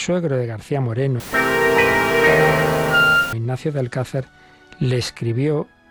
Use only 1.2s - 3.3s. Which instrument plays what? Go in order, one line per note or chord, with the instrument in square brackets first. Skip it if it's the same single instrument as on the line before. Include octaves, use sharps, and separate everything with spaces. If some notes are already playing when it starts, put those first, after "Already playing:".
[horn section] C3 E3 A3 [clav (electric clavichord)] C4 [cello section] A#4
[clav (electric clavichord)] G#2 B4
D#2 D#4
[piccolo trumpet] F6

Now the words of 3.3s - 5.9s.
Ignacio de Alcázar, le escribió